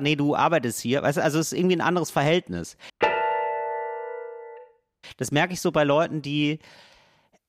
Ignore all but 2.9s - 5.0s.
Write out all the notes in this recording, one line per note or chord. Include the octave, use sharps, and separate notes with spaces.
A#4 B4 D5 E5 A5 A#5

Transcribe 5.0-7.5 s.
Das merke ich so bei Leuten, die,